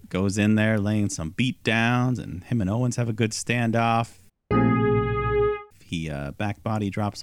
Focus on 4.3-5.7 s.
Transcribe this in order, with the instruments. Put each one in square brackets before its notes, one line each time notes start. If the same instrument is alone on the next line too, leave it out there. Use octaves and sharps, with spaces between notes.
[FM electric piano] A#1 A2 C3 [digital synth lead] G#4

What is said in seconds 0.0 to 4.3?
goes in there laying some beat downs, and him and Owens have a good standoff.